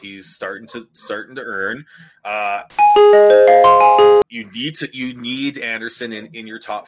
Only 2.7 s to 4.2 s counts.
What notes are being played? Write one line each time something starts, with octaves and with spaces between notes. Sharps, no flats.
G#5
G#4
D#5
C5
F5
C6
G#5
G#4